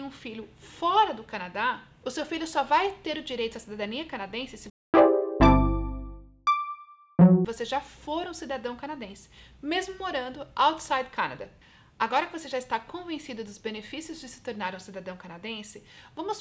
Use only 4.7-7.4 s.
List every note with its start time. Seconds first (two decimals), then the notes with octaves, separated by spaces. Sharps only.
4.94 E4 G4 G#4 C5 D5
5.40 G1 C4 E4 A5 D6
6.47 D6
7.19 F3 F#3